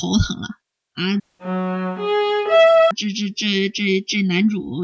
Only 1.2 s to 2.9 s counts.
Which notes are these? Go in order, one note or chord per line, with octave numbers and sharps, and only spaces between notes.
F#3
G#4
E5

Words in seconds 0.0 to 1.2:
疼了啊！